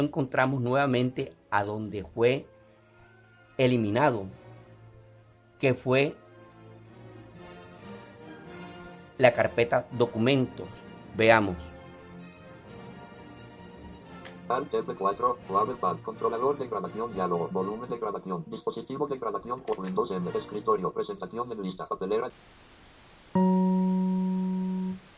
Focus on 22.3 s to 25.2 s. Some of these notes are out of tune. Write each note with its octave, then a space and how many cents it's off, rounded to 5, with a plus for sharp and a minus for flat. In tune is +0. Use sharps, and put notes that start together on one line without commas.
F#3 +5 A#5 +20